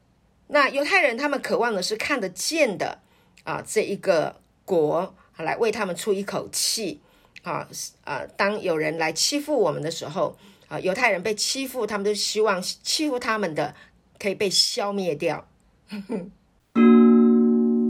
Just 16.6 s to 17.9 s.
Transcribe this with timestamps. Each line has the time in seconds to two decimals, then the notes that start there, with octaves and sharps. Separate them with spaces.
16.76 A#3 D4 F#4 E6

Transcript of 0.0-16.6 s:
那犹太人他们渴望的是看得见的啊，这一个国来为他们出一口气啊啊！当有人来欺负我们的时候啊，犹太人被欺负，他们都希望欺负他们的可以被消灭掉。